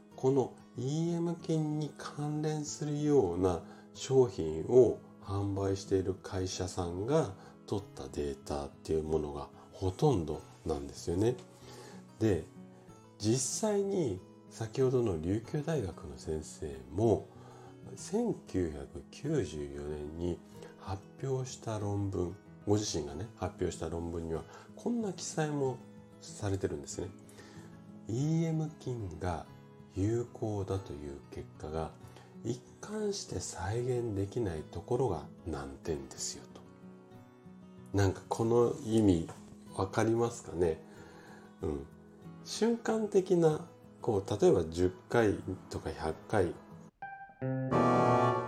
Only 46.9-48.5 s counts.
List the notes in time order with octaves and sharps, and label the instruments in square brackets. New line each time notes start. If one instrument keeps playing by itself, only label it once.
[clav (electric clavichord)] G5
C3
[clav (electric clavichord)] E2 G3 A#3 [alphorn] B2 [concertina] A3 C#4 D5
[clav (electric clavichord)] A#2